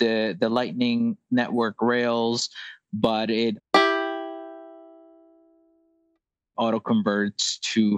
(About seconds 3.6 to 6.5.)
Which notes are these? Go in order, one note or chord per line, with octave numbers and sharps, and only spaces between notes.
E4 G4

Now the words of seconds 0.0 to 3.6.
the the Lightning Network rails, but it